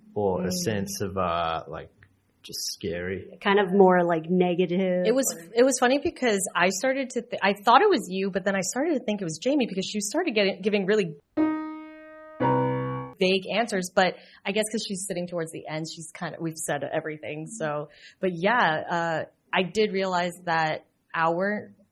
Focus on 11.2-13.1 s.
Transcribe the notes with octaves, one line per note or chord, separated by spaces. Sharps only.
D#4
C2 B4 A#5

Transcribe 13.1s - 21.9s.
vague answers. But I guess because she's sitting towards the end, she's kind of we've said everything. So, but yeah, uh, I did realize that our